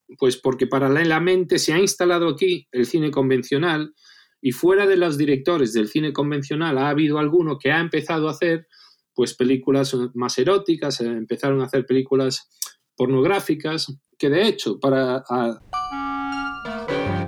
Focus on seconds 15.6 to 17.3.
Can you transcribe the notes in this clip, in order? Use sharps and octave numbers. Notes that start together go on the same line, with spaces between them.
F#5 D6
C#4
F6
A3 A#3
F2 C#3 G4 B4 C#5
G2 F3